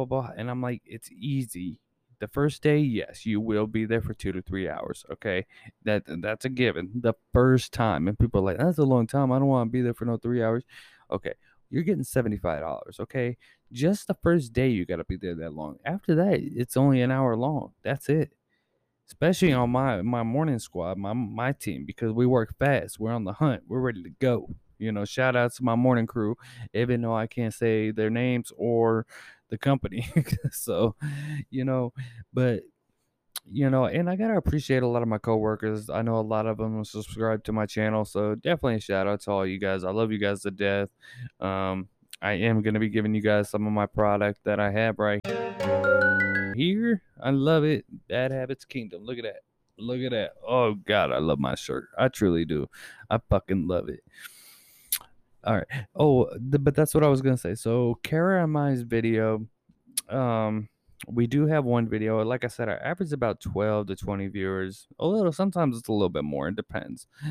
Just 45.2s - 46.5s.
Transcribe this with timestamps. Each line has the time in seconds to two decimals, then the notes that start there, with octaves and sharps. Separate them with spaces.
45.25 G3 A#3
45.60 G2 C#4
45.84 C5 F6
46.01 F#6
46.20 B6
46.35 G#6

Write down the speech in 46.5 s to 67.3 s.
here. I love it. Bad Habits Kingdom. Look at that. Look at that. Oh God, I love my shirt. I truly do. I fucking love it. All right. Oh, but that's what I was gonna say. So Kara and I's video, um, we do have one video. Like I said, our average is about twelve to twenty viewers. A little. Sometimes it's a little bit more. It depends.